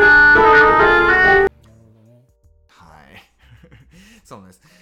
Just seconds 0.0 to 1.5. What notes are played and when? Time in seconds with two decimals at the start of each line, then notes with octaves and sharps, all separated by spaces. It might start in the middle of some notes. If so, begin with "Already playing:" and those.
Already playing: D4 G#4
0.35 E4 A4
0.44 D#4
0.52 D4
0.60 D#4
0.69 A4
0.80 F4 G#4
1.00 F4
1.09 F#4
1.24 G4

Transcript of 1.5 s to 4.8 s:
なるほどね。はい。そうなんです。